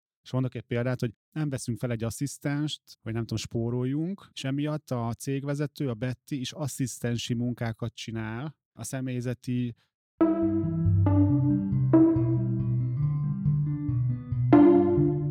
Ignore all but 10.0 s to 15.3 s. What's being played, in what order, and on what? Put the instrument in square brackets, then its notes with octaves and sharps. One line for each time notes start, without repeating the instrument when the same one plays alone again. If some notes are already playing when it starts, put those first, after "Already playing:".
[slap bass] G3 [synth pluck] E4
[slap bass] G2
E3
G2
[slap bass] C4 [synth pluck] D4
[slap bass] C3
G3
C3
[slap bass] C4 [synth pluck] E4
[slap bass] B2
G3
B2
C4
D3
G3
D3
D4
B2
B3
B2
[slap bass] G3 [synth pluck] D4 F4
[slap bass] G2
D3